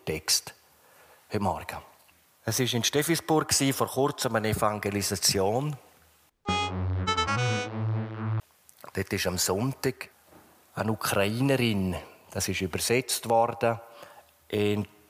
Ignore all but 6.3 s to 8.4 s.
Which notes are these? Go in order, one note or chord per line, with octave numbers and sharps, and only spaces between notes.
F#2 G#4
F#2 A4
E2 A4
G#2 C#4
B2 B3
A2
G#2
A2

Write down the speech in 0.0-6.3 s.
Text heute Morgen. Es war in Steffisburg vor kurzem eine Evangelisation.